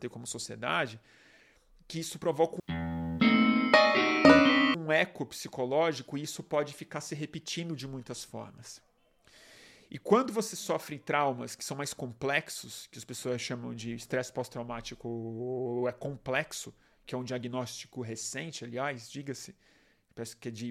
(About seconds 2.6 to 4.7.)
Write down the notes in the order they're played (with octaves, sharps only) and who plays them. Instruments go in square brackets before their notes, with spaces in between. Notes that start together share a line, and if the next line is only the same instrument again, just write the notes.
[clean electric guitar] E2
[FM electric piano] A3 [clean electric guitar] A#3 C4 D#4 [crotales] E6 C7 C#7
[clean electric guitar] D5 G#5 [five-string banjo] D#5 [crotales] C#6 A#6 D#7
[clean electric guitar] D#4 F#4 G4 [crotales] C7 D7
[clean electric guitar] E2 [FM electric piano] C#4 D4 [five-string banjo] B4 D#5 [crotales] D6 D#6 A#6
[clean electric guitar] C4 [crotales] B6 G7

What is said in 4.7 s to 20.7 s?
um eco psicológico e isso pode ficar se repetindo de muitas formas. E quando você sofre traumas que são mais complexos, que as pessoas chamam de estresse pós-traumático ou é complexo, que é um diagnóstico recente, aliás, diga-se, parece que é de,